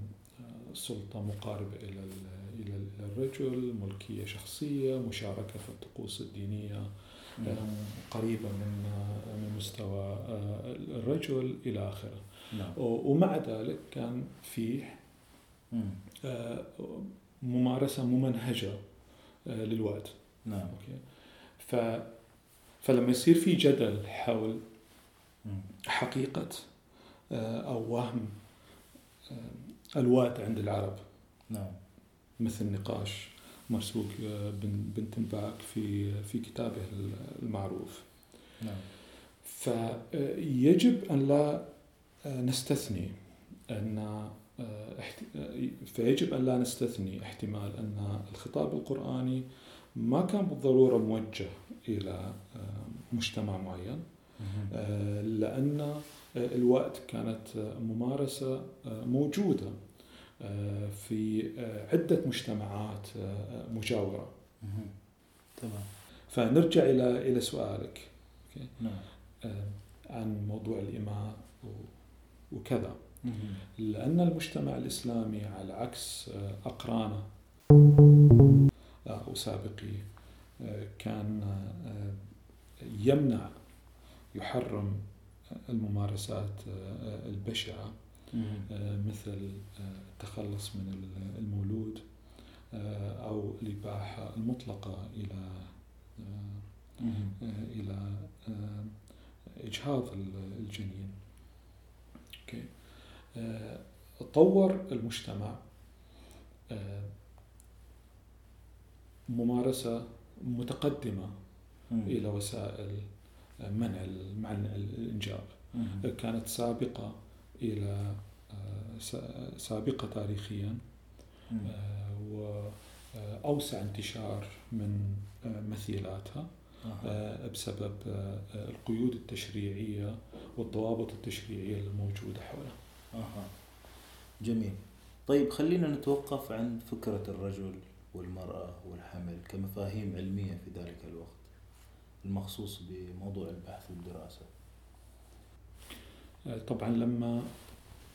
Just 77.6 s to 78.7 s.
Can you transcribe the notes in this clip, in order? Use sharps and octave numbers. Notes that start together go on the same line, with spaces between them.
D3
D3
A#2
C#3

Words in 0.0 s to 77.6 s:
آه، سلطة مقاربة إلى ال- إلى ال- الرجل ملكية شخصية مشاركة في الطقوس. آم، قريبة من آه، من مستوى آه، الرجل إلى آخره نعم. ومع ذلك كان فيه مم. آه، ممارسة ممنهجة آه، للوعد نعم. أوكي. ف فلما يصير في جدل حول مم. حقيقة آه، أو وهم الواد عند العرب. نعم. مثل نقاش مرسوك بن بن تنباك في في كتابه المعروف. نعم. فيجب أن لا نستثني أن آه، آه، فيجب أن لا نستثني احتمال أن الخطاب القرآني ما كان بالضرورة موجه إلى آه، مجتمع معين لأن الوقت كانت ممارسة موجودة في عدة مجتمعات مجاورة. تمام. فنرجع إلى إلى سؤالك. نعم. عن موضوع الإماء و- وكذا. لأن المجتمع الإسلامي على عكس آه، أقرانه